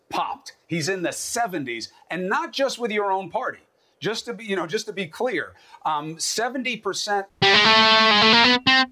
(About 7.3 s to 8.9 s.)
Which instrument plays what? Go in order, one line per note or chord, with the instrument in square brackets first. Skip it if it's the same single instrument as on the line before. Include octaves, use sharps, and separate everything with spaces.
[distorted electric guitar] G3
G#3
A3
G#3
A3
A#3
B3
C4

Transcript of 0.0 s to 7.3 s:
popped. He's in the 70s, and not just with your own party. Just to be, you know, just to be clear, um, 70%